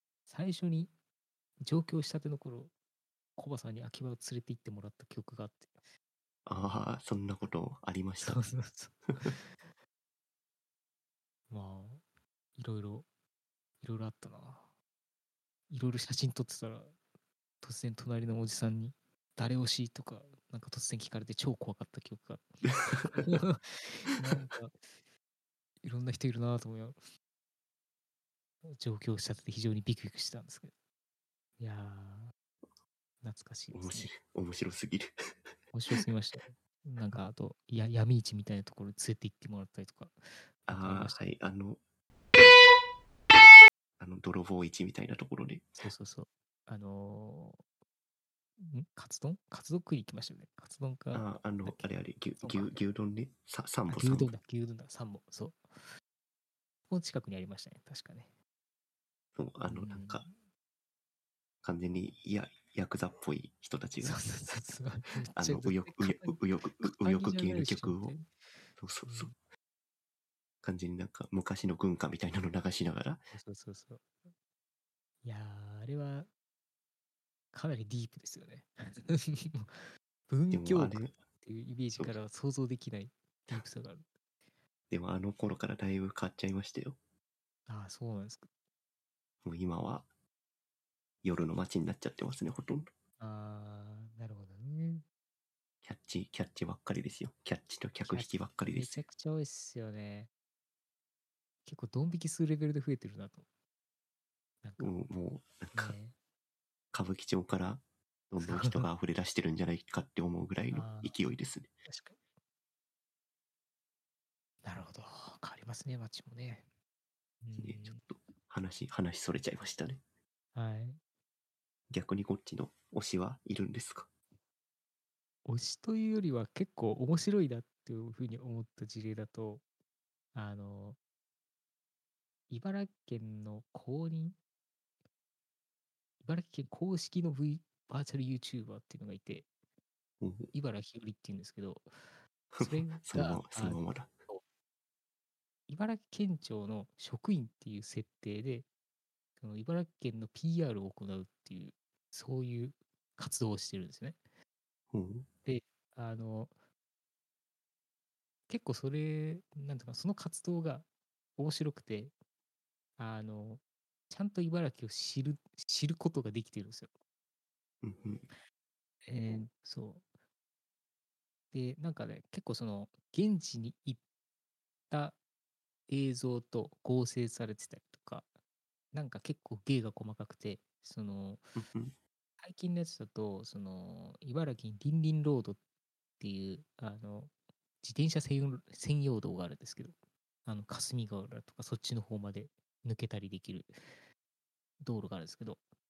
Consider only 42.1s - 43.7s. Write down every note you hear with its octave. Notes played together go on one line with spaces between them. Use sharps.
B4
A4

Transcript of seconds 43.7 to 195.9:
あの、泥棒市みたいなところで。そうそうそう。あのーん？カツ丼？カツ丼食いに行きましたよね。カツ丼か。ああ、あのあれあれ、牛、牛、牛丼ね。さ、三あ歩三歩牛丼だ、牛丼だ、三本。そう。この近くにありましたね。確かね。そう、あの、なんか、完全に、いや、ヤクザっぽい人たちがそう、そうそうそう。あの、右翼、右翼、右翼、系の曲をそうそうそう。完全になんか昔の軍歌みたいなの流しながら、そうそうそう。いやー、あれは、かなりディープですよね。文で教っていうイメージからは想像できないディープさがある。でもあの頃からだいぶ変わっちゃいましたよ。ああ、そうなんですか。もう今は、夜の街になっちゃってますね、ほとんど。ああ、なるほどね。キャッチ、キャッチばっかりですよ。キャッチと客引きばっかりですよ。めちゃくちゃ多いっすよね。結構ドン引きするレベルで増えてるなと。なんか、もう、もうなんか、ね、歌舞伎町からどんどん人が溢れ出してるんじゃないかって思うぐらいの勢いですね。確かに。なるほど。変わりますね、街もね。うんねちょっと話、話それちゃいましたね。はい。逆にこっちの推しはいるんですか？推しというよりは結構面白いなっていうふうに思った事例だと、あの、茨城県の公認、茨城県公式の、v、バーチャル YouTuber っていうのがいて、茨城日和っていうんですけど、それがそのまま、だ。茨城県庁の職員っていう設定で、その茨城県の PR を行うっていう、そういう活動をしてるんですね。おうあの、結構それ、なんていうか、その活動が面白くて、あの、ちゃんと茨城を知る、知ることができてるんですよ。うんうんえーそう。で、なんかね、結構その、現地に行った映像と合成されてたりとか、なんか結構芸が細かくて、その、うんうん最近のやつだと、その、茨城にリンリンロードっていう、あの、自転車専用専用道があるんですけど、あの、霞ヶ浦とかそっちの方まで抜けたりできる道路があるんですけど、